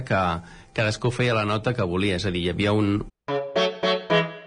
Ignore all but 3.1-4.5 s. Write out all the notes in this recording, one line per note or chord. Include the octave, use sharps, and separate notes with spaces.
C#3
F#3 A3
F#3 A3
E3 G#3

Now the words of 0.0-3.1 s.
que, cadascú feia la nota que volia, és a dir, hi havia un,